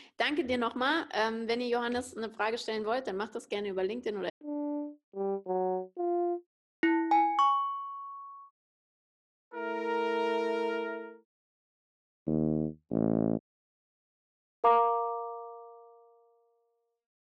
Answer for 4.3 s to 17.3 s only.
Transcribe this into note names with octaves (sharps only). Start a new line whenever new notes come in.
D4
G3
F#3
F4
E4
G#5
C#6
A3 E4 A#4
D#2
A1
A#4 F5 A#5 D6